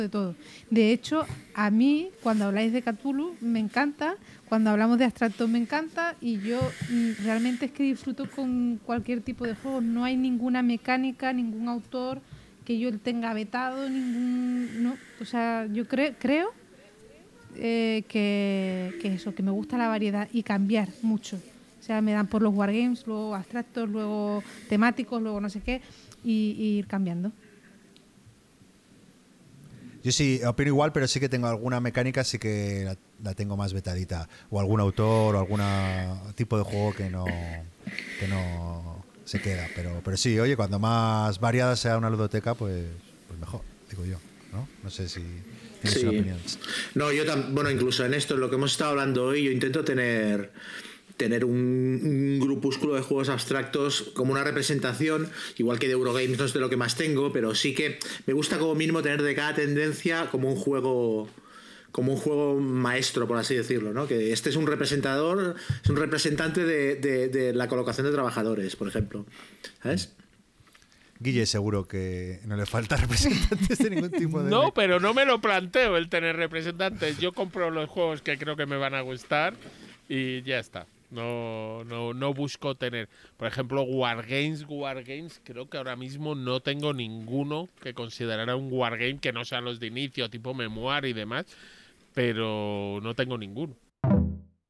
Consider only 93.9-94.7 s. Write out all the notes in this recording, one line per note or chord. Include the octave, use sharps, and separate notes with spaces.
E2 G#2 C3 E3 G3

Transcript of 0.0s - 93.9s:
de todo. De hecho, a mí, cuando habláis de Cthulhu, me encanta, cuando hablamos de abstractos me encanta, y yo mm, realmente es que disfruto con cualquier tipo de juego. No hay ninguna mecánica, ningún autor que yo tenga vetado, ningún... No, o sea, yo creo eh, que, que eso, que me gusta la variedad y cambiar mucho. Sea, me dan por los wargames, luego abstractos, luego temáticos, luego no sé qué, y, ir cambiando. Yo sí, opino igual, pero sí que tengo alguna mecánica, sí que la, tengo más vetadita. O algún autor o algún tipo de juego que no, que no se queda. Pero, pero sí, oye, cuando más variada sea una ludoteca, pues, pues mejor, digo yo. ¿no? No sé si tienes una opinión. No, yo también, bueno, incluso en esto, en lo que hemos estado hablando hoy, yo intento tener tener un, grupúsculo de juegos abstractos como una representación, igual que de Eurogames no es de lo que más tengo, pero sí que me gusta como mínimo tener de cada tendencia como un juego como un juego maestro, por así decirlo, ¿no? Que este es un representador, es un representante de, la colocación de trabajadores, por ejemplo. ¿Sabes? Guille, seguro que no le falta representantes de ningún tipo de. No, pero no me lo planteo el tener representantes. Yo compro los juegos que creo que me van a gustar y ya está. No, no, no busco tener, por ejemplo, Wargames, Wargames, creo que ahora mismo no tengo ninguno que considerara un Wargame que no sean los de inicio, tipo Memoir y demás, pero no tengo ninguno,